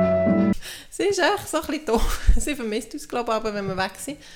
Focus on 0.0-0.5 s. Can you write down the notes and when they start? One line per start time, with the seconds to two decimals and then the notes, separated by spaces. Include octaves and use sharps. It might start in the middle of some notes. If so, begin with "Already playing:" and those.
Already playing: F#2 F#3 E5
0.26 A2 G3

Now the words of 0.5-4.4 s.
Sie ist echt so ein bisschen doof. Sie vermisst uns, glaube ich, aber wenn wir weg sind.